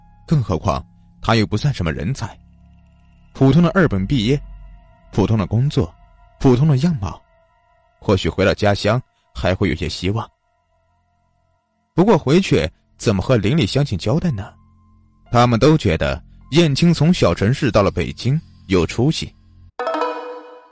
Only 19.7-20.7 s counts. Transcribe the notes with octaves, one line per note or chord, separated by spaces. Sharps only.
B3
E5
D#4
B4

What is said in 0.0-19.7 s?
更何况，他又不算什么人才，普通的二本毕业，普通的工作，普通的样貌，或许回到家乡还会有些希望。不过回去怎么和邻里乡亲交代呢？他们都觉得燕青从小城市到了北京有出息，